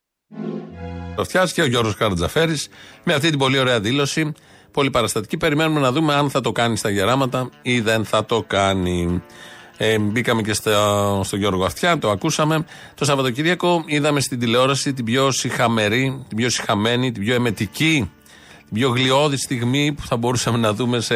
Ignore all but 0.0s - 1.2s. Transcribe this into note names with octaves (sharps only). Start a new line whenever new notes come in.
E3 G#3 A3 C4 F4 F#4
F2 B4 F5 G#5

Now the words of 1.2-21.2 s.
Αυτιά και ο Γιώργος Καρατζαφέρης, με αυτή την πολύ ωραία δήλωση. Πολύ παραστατική. Περιμένουμε να δούμε αν θα το κάνει στα γεράματα ή δεν θα το κάνει. Ε, μπήκαμε και στο, στο Γιώργο Αυτιά, το ακούσαμε. Το Σαββατοκύριακο είδαμε στην τηλεόραση την πιο συχαμερή, την πιο συχαμένη, την πιο εμετική, την πιο γλιώδη στιγμή που θα μπορούσαμε να δούμε σε